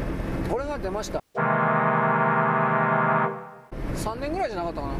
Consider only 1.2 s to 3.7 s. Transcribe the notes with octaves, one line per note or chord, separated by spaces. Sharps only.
C3 D#3 E3 G#3 A#3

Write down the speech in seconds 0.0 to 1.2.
これが出ました。